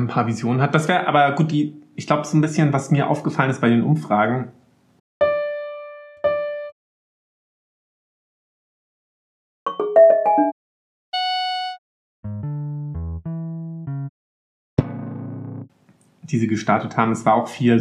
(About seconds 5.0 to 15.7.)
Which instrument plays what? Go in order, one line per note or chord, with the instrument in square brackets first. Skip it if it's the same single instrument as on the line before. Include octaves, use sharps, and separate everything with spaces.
[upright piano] D5
D5
[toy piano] C#6
G#4
E5
D#5
G#5
D4
[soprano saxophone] F#5
[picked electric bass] G#2
D3
E2
E3
C#3
[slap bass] A2 C#3 F3 B3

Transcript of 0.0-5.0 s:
ein paar Visionen hat? Das wäre aber gut, die, ich glaube, so ein bisschen, was mir aufgefallen ist bei den Umfragen,